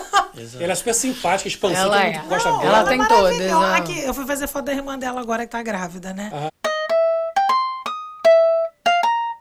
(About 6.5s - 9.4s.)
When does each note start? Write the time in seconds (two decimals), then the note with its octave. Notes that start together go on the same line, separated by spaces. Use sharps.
6.64 D#5
6.89 E5
7.36 G5
7.49 C6
7.86 D#6
8.25 E5
8.86 F5
9.03 A#5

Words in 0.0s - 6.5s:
Ela é super simpática, expansiva, Ela é. gosta Não, dela. ela tem é todas, maravilhosa. né? Aqui, eu fui fazer foto da irmã dela agora que tá grávida, né?